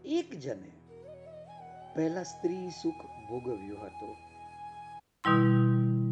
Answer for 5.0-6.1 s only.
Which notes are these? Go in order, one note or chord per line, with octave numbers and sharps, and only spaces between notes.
B2 D#3 G3 E4 C6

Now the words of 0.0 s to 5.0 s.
એક જણે પહેલા સ્ત્રી સુખ ભોગવ્યું હતું.